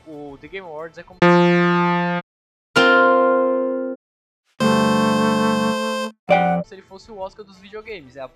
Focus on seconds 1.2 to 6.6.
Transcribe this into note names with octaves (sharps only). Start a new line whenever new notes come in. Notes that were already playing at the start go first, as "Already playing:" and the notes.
F3
C4 F4 A#4
D2 G2 A3 C5
F2 D5 F#5 G5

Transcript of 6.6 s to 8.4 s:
se ele fosse o Oscar dos videogames. É a,